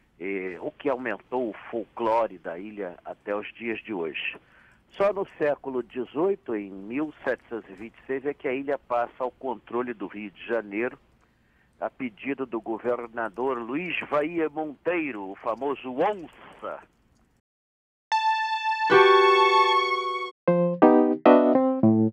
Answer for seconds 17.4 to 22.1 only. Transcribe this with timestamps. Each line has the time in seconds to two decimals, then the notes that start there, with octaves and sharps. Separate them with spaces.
18.12 A5
18.90 F#4 G4 B4 C#6
20.48 F3 C5
20.82 B3 D#4 G4
21.26 B3 D4 F#4 D#5 E5
21.55 C4
21.83 A2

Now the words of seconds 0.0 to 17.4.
o que aumentou o folclore da ilha até os dias de hoje. Só no século XVIII, em 1726, é que a ilha passa ao controle do Rio de Janeiro, a pedido do governador Luiz Bahia Monteiro, o famoso Onça.